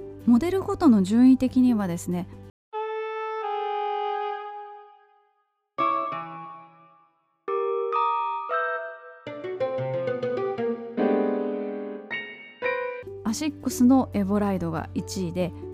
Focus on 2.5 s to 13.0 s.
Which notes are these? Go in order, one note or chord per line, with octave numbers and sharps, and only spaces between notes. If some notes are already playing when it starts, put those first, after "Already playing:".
A4
G#4 G5
E4 C#5 D6
E3
G4 A#4 D6
A#5 D6 D#6
B4 E5 E6 G6
D4
F#4
C4
C3
F3
B3
B3
G4
A#3
G#3 A3 B3 C4 D4 G4
A#6 C#7 F7
B4 C5 A#6 D7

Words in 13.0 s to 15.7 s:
アシックスのエボライドが1位で